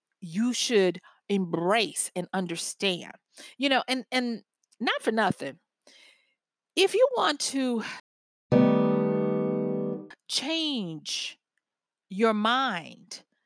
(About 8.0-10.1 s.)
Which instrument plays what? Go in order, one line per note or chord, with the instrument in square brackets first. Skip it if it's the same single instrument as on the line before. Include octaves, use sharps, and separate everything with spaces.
[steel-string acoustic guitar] D#3 G3 A3 B3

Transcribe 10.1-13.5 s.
change your mind